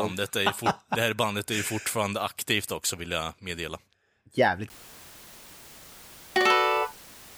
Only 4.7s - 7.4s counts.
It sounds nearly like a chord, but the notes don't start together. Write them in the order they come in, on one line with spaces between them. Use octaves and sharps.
F#4 D5 A4 B4